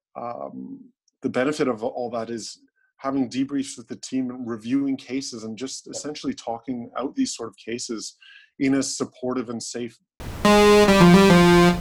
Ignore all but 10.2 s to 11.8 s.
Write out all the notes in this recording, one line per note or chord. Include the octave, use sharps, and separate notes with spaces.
G#3
G3
F3
G3
F3